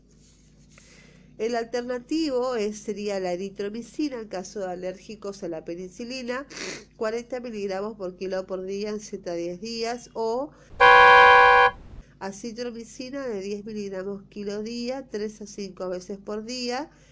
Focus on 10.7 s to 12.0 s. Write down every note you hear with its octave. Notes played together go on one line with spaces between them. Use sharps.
B4 C#5 G5 C6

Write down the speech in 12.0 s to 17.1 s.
acitromicina de 10 miligramos kilo día, 3 a 5 veces por día.